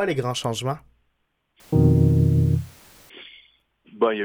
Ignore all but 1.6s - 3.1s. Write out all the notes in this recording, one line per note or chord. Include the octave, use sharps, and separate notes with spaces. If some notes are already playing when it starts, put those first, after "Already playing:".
F2 B2 D#3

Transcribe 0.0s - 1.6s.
les grands changements?